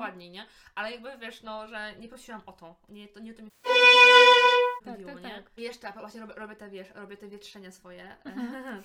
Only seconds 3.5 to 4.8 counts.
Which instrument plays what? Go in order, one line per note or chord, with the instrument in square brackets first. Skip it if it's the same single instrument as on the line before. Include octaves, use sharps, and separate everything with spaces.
[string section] B4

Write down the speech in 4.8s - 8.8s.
Tak, chodziło, tak, nie? tak. Jeszcze a właśnie robię, robię te, wiesz, robię te wietrzenia swoje, Mhm.